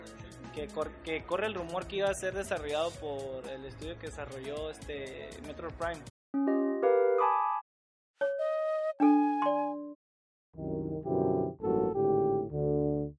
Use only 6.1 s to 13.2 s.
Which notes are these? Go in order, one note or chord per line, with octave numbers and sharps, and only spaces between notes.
C#4
F4 G4 D#5
G4 A#4 B4 F5
G#5 A5 B5 D6 D#6
C#5
D#5
D4 A4 G#5
D5 C6
C2 F#2 D#3
F#2 B2 D3 F3 E4 G4
A1 G2 F#3 A#3 F#4 A4
G#1 A2 D3 G4
D2 D3